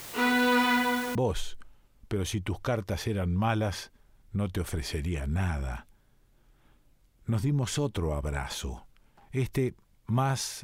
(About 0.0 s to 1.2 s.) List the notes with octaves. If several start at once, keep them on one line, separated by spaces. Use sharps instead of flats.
B3 B4